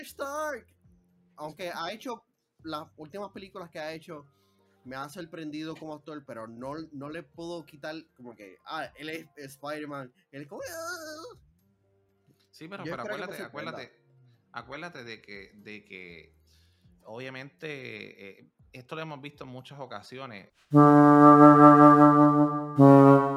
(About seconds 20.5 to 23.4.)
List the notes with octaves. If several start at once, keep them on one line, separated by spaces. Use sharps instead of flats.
D3
C#3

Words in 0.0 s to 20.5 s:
Stark aunque ha hecho las últimas películas que ha hecho me ha sorprendido como actor pero no, no le puedo quitar como que ah él es Spider-Man él es como ah". Sí pero, pero acuérdate acuérdate acuérdate de que de que obviamente eh, esto lo hemos visto en muchas ocasiones.